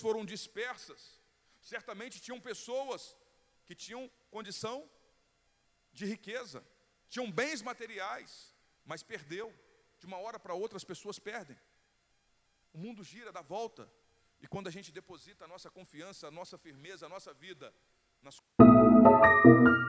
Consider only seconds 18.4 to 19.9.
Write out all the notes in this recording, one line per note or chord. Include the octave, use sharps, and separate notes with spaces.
B1 A2 E5 D#6
G#4 C#5 E5 A5 D#6
D6 A#6
B2 A#3 E4
F6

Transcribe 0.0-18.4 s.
foram dispersas, certamente tinham pessoas que tinham condição de riqueza, tinham bens materiais, mas perdeu. De uma hora para outra as pessoas perdem. O mundo gira, dá volta. E quando a gente deposita a nossa confiança, a nossa firmeza, a nossa vida nas